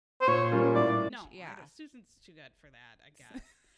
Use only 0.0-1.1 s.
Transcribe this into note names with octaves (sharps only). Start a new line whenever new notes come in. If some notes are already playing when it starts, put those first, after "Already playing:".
C5
A#2 C#5
G3 A#3 C#4 F4
A2 D5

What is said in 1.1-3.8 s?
No, Yeah. Susan's too good for that, I guess.